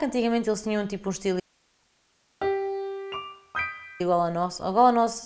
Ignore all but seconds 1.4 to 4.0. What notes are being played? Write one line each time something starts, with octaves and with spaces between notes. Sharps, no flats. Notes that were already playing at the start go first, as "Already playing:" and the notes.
G4
D6 F7
D#6 G6 B6 D7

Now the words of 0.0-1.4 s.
que antigamente eles tinham tipo um estilo